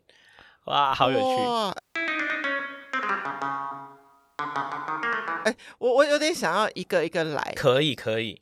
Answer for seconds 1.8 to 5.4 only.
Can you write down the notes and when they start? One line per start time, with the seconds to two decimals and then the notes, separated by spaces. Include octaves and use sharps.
1.96 E4
2.08 D#4
2.19 D4
2.30 D#4
2.44 C#4
2.93 C4
3.03 G#3
3.09 G3
3.25 C#3
3.42 C#3
4.39 D3
4.56 C#3
4.72 D3
4.88 D#3
5.03 A#3
5.13 A3
5.28 E3